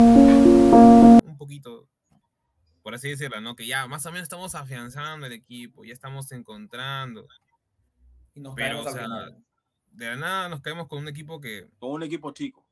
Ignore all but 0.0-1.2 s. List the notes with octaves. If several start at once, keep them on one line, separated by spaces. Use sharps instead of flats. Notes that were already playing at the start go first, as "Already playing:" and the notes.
Already playing: A#3
C#4
F4
A#3
A#3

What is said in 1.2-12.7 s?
Un poquito, por así decirlo, ¿no? Que ya más o menos estamos afianzando el equipo, ya estamos encontrando. Y nos Pero, caemos o al sea, final. De la nada nos caemos con un equipo que con un equipo chico.